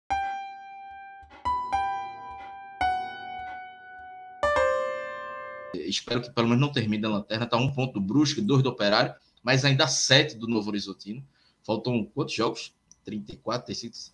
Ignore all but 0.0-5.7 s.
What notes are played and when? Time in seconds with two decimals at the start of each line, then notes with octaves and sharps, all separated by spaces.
0.10 G5
1.45 B5
1.73 G5
2.81 F#5
4.43 D5
4.56 C5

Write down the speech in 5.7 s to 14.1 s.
Espero que pelo menos não termine da lanterna. Tá um ponto do Brusque, dois do Operário, mas ainda sete do Novo Horizontino. Faltam quantos jogos? 34, 35,